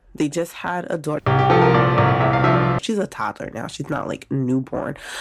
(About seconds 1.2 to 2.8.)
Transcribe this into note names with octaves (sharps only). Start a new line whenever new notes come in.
C2 G4
G4
F3 A4
A#4
A#2 D5
C2
E2 E5
F5
F3 E5
D5